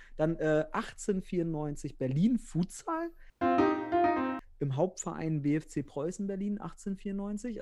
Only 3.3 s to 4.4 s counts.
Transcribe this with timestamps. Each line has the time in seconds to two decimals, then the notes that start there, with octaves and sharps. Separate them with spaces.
3.41 C4 F4
3.58 D#4 G4
3.92 F4
4.04 D#4
4.16 C4